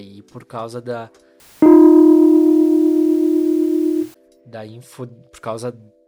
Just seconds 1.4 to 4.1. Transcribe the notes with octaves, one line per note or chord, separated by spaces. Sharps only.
D#4 F4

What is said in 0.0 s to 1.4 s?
E por causa da,